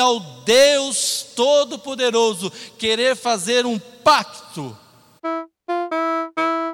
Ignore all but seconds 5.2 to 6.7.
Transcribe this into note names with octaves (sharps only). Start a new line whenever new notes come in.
E4
F4
E4
E4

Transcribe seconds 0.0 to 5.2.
ao Deus Todo-Poderoso querer fazer um pacto,